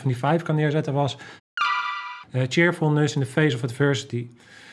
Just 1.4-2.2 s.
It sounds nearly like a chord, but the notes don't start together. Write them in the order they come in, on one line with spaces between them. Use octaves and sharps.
F6 D6 B5